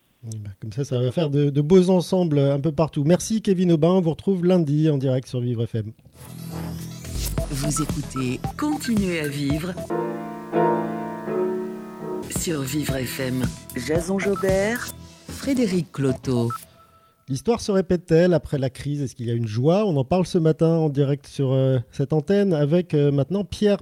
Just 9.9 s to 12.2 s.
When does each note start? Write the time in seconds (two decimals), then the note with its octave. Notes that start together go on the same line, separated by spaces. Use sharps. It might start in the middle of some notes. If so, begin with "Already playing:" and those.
Already playing: E3 A3 D4 F4 A#4
10.52 E3 A3 D4 F4 A#4
11.26 D#3 F#3 A3
12.00 D#3 F#3 A3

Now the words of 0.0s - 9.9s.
Bah, comme ça, ça va faire de, beaux ensembles un peu partout. Merci Kevin Aubin, on vous retrouve lundi en direct sur Vivre FM. Vous écoutez Continuez à vivre